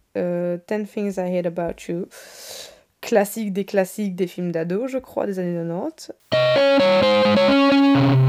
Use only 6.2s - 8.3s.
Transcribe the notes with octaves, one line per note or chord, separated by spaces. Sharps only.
C3 D#5
C#4 C#5
G3 C#5
G#3 C5
G#3
C#5
C#4
C#4
C3